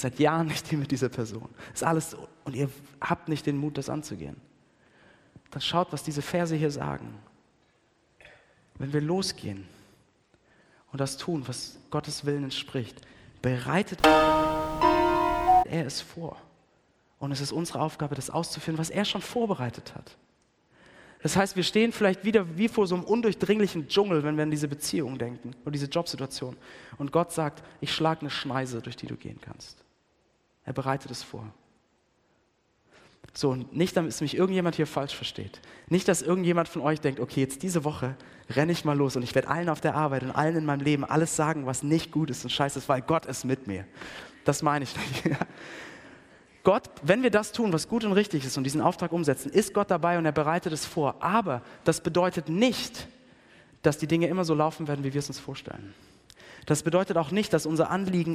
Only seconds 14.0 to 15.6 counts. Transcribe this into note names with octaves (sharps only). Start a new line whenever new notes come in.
D#3 A#5 D#6
D#4 F4 A#5 B5
F#5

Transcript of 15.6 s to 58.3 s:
er es vor. Und es ist unsere Aufgabe, das auszuführen, was er schon vorbereitet hat. Das heißt, wir stehen vielleicht wieder wie vor so einem undurchdringlichen Dschungel, wenn wir an diese Beziehung denken oder diese Jobsituation. Und Gott sagt, ich schlage eine Schneise, durch die du gehen kannst. Er bereitet es vor. So, und nicht, damit mich irgendjemand hier falsch versteht. Nicht, dass irgendjemand von euch denkt, okay, jetzt diese Woche renne ich mal los und ich werde allen auf der Arbeit und allen in meinem Leben alles sagen, was nicht gut ist und scheiße ist, weil Gott ist mit mir. Das meine ich nicht. Gott, wenn wir das tun, was gut und richtig ist und diesen Auftrag umsetzen, ist Gott dabei und er bereitet es vor. Aber das bedeutet nicht, dass die Dinge immer so laufen werden, wie wir es uns vorstellen. Das bedeutet auch nicht, dass unser Anliegen